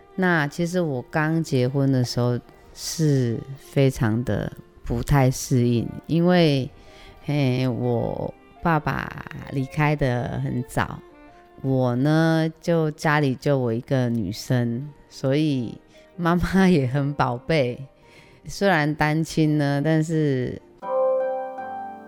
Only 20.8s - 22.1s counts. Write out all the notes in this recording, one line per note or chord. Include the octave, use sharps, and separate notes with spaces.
C3 G3 C4 G5
G5
G2 D3 A3 G5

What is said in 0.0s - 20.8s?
那其实我刚结婚的时候是非常的不太适应，因为嘿，我爸爸离开的很早。我呢，就家里就我一个女生，所以妈妈也很宝贝。虽然单亲呢，但是